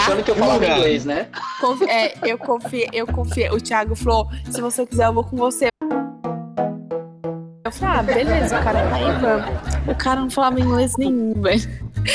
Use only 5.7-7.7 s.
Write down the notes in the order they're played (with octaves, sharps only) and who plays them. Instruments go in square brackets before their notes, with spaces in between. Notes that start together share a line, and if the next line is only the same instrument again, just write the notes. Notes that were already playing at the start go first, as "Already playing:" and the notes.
[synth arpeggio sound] D#4
E3 A#3 C#4
E3 A#3
E3 G#3 B3
E3
E3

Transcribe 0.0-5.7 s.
achando que eu falava inglês, né? Confi- é, eu confiei, eu confiei. O Thiago falou: se você quiser, eu vou com você.